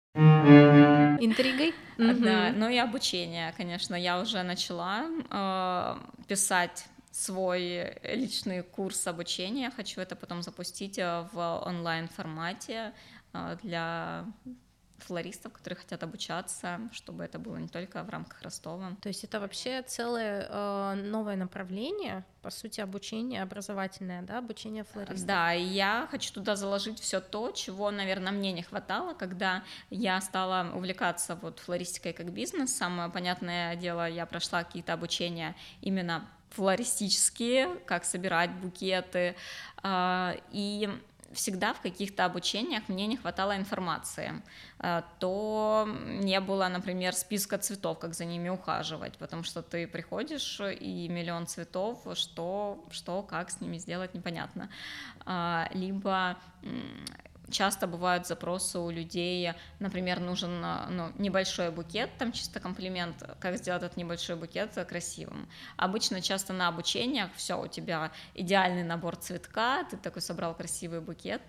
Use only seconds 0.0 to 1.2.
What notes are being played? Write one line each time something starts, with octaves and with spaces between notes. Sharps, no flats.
D#3
D3
D3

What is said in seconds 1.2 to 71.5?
Интригой? Да, ну и обучение, конечно, я уже начала э, писать свой личный курс обучения. Хочу это потом запустить э, в онлайн формате э, для флористов, которые хотят обучаться, чтобы это было не только в рамках Ростова. То есть это вообще целое э, новое направление, по сути, обучение образовательное, да, обучение флористов. Да, и я хочу туда заложить все то, чего, наверное, мне не хватало, когда я стала увлекаться вот флористикой как бизнес. Самое понятное дело, я прошла какие-то обучения именно флористические, как собирать букеты, а, и всегда в каких-то обучениях мне не хватало информации. А, то не было, например, списка цветов, как за ними ухаживать, потому что ты приходишь и миллион цветов, что, что как с ними сделать, непонятно. А, либо часто бывают запросы у людей, например, нужен э, ну, небольшой букет, там чисто комплимент, как сделать этот небольшой букет красивым. Обычно часто на обучениях все, у тебя идеальный набор цветка, ты такой собрал красивый букет,